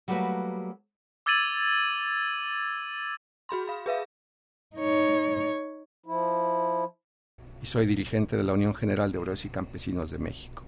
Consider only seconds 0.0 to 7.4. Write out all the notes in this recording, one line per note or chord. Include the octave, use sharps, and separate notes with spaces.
F#3 G3 A3 A#3 F#4 B4
D6 E6 G#6 A6 D#7 F#7
F#4 G#4 B5 C6
F5 B5
G#4 B4 E5 F5
D#4 C#5
F3 E4